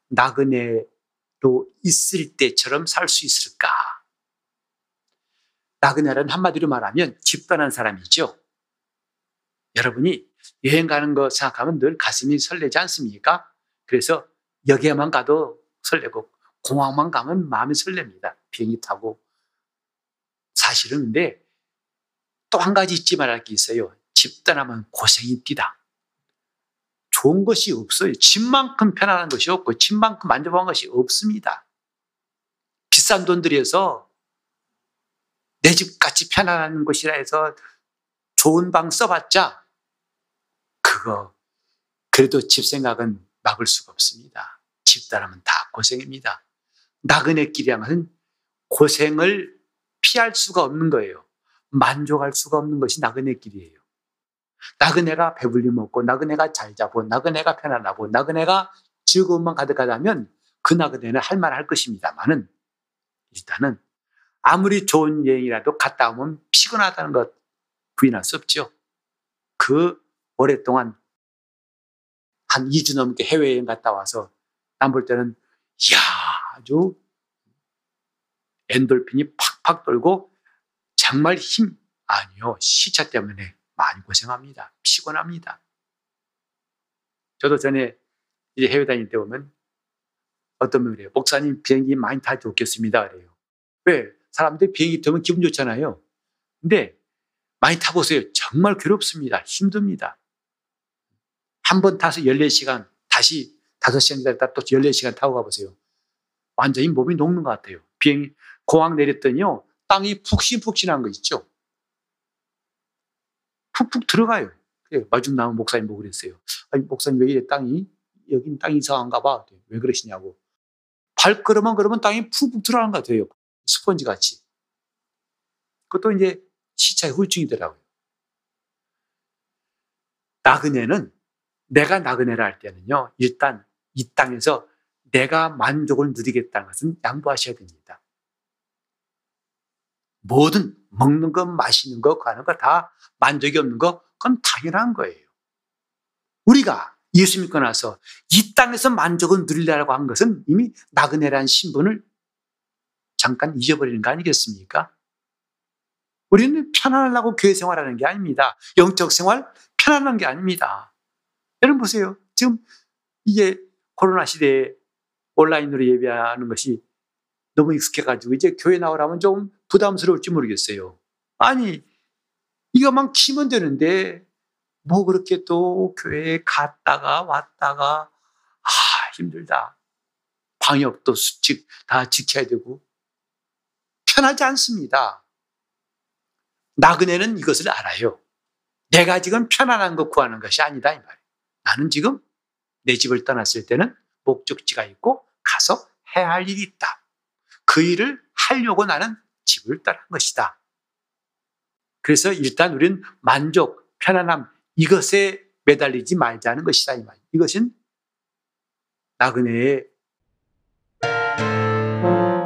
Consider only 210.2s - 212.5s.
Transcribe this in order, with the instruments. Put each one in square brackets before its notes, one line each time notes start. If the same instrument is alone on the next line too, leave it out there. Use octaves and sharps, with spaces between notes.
[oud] D3 F5 [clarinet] A#4
[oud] A2 D3 C5 [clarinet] A4
[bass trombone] F3 [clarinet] F#3